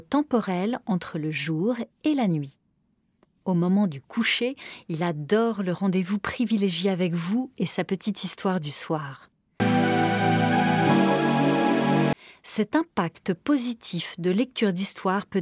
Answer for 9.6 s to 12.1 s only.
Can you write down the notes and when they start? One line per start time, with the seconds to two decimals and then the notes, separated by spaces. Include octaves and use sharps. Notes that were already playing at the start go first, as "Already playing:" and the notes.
Already playing: A2 E3 G3 B3 G5
9.83 F#5
10.17 G5
10.52 G#5
10.86 D3 G3 A#3 C#4 E4 G#5
11.21 G#5
11.55 G#5